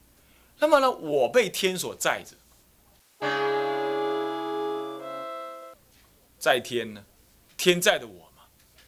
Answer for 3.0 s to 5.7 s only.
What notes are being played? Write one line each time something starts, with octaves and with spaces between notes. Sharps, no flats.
C#3 G#3 D4 E4 G#4 D6
C5 E5